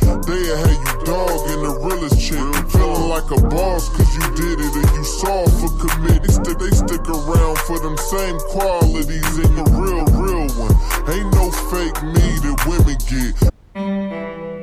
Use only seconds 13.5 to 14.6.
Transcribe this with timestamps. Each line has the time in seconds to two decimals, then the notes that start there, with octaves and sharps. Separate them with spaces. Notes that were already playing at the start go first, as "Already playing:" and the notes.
13.75 G3
14.09 E3